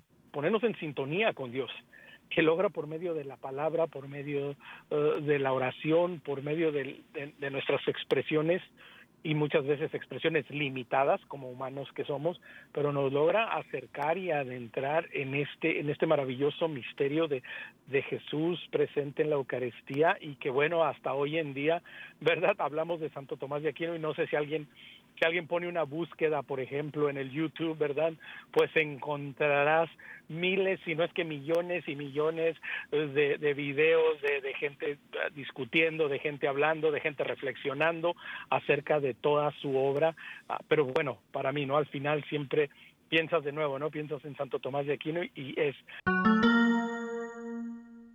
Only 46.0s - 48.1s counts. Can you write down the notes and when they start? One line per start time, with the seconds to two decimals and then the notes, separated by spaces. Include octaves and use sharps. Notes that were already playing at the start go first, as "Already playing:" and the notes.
46.07 F#3
46.25 A3
46.43 A#3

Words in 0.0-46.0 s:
ponernos en sintonía con Dios que logra por medio de la palabra, por medio eh, de la oración, por medio de, nuestras expresiones y muchas veces expresiones limitadas como humanos que somos, pero nos logra acercar y adentrar en este en este maravilloso misterio de, de Jesús presente en la Eucaristía y que bueno, hasta hoy en día, ¿verdad? Hablamos de Santo Tomás de Aquino y no sé si alguien que alguien pone una búsqueda, por ejemplo, en el YouTube, ¿verdad? Pues encontrarás miles, si no es que millones y millones de, de videos de, gente discutiendo, de gente hablando, de gente reflexionando acerca de toda su obra. Ah, pero bueno, para mí, ¿no? Al final siempre piensas de nuevo, ¿no? Piensas en Santo Tomás de Aquino y es,